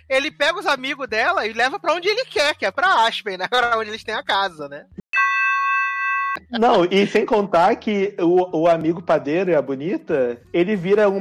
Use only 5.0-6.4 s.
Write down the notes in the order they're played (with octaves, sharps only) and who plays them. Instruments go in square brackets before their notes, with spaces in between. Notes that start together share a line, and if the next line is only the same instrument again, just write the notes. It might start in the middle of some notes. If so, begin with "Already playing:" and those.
[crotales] C#6 G6 B6 E7